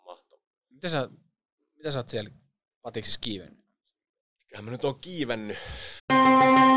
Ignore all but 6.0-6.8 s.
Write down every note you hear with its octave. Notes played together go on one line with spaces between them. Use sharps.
C4
C4
C4
C4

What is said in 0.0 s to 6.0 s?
mahtavaa. Mitä sä, mitä sä oot siellä patiksissa kiivennyt? Kyllähän mä nyt on kiivennyt